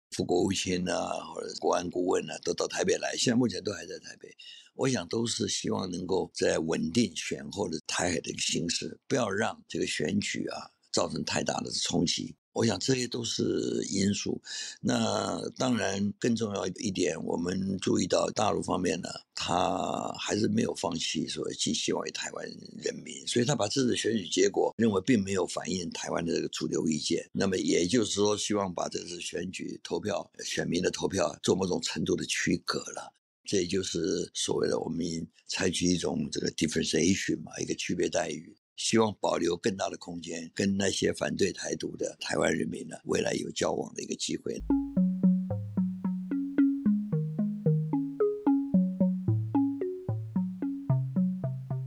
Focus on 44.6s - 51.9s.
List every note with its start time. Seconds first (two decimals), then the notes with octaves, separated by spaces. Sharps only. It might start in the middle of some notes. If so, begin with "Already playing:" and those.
Already playing: G#1
44.70 C#4
44.97 F#3
45.23 F#3
45.50 G#2
45.77 F#3
46.05 F#3
46.31 C#4
46.58 C#4
46.86 G#3
47.12 D#3
47.39 G#3
47.66 D#3
47.93 C#4
48.20 G#4
48.47 C#4
48.74 F#3
49.01 F#3
49.28 A2
49.55 C#4
49.81 F#4
50.09 A2
50.36 F#3
50.62 C#4
50.90 C3
51.16 F#3
51.44 C3
51.71 C3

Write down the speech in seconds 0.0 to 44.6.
副国务卿啊，或者国安顾问啊，都到台北来，现在目前都还在台北。我想都是希望能够在稳定选后的台海的一个形势，不要让这个选举啊造成太大的冲击。我想这些都是因素。那当然更重要一点，我们注意到大陆方面呢，他还是没有放弃说寄希望于台湾人民，所以他把这次选举结果认为并没有反映台湾的这个主流意见。那么也就是说，希望把这次选举投票选民的投票做某种程度的区隔了。这也就是所谓的我们 采取一种这个 differentiation 嘛，一个区别待遇。希望保留更大的空间，跟那些反对台独的台湾人民呢，未来有交往的一个机会。